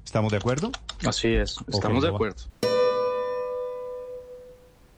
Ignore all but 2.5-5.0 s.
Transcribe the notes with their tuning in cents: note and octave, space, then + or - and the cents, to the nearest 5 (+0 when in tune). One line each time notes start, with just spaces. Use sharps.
B4 +20 D5 +30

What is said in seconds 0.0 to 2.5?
¿Estamos de acuerdo? Así es, estamos de acuerdo.